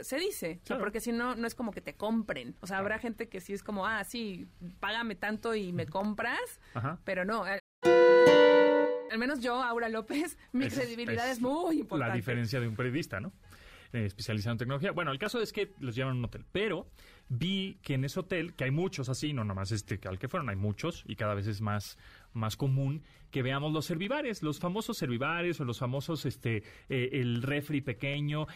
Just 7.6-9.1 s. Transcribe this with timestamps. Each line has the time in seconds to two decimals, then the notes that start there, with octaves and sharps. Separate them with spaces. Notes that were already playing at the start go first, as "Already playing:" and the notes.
7.85 F4 B4
8.26 D4 A#4 C#5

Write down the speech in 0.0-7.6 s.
se dice. O sea, Claro. porque si no, no es como que te compren. O sea, habrá gente que sí es como, ah, sí, págame tanto y me compras, Ajá. pero no, al